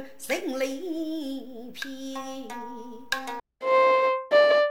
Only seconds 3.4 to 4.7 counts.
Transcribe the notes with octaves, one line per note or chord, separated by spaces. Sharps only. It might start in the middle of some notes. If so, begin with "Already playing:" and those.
C5
D5